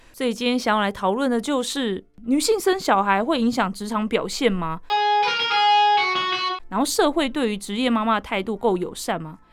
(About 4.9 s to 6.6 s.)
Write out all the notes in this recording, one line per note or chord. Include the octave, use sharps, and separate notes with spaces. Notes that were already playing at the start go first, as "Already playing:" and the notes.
Already playing: G#4
B4
A#4
A#4
G#4
F#4
F#4
F#4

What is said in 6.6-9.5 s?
然后社会对于职业妈妈的态度够友善吗？